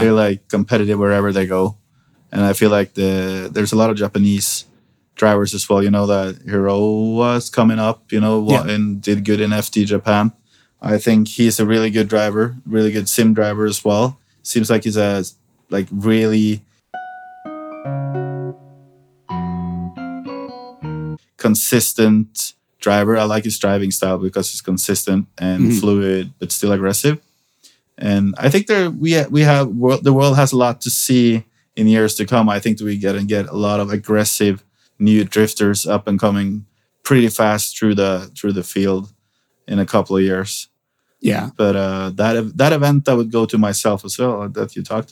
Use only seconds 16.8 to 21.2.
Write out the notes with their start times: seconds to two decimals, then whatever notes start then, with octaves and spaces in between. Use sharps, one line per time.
16.94 F#5
17.45 D#4
17.71 D6
17.85 C#3
18.14 F#4
19.29 F2 G#2 F3 F#4 B5
19.97 C4 F5
20.25 C#4 B4 C#5
20.48 B3
20.82 D#2 D#3 A#4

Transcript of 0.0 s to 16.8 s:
they're like competitive wherever they go, and I feel like the there's a lot of Japanese drivers as well. You know that Hiro was coming up, you know, Yeah. and did good in FD Japan. I think he's a really good driver, really good sim driver as well. Seems like he's a like really